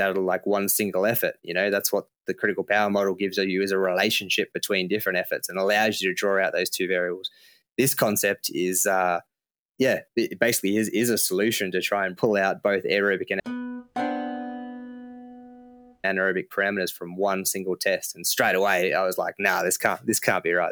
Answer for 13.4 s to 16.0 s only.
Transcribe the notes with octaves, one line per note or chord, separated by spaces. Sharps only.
B3
B3 C4 D4 F#5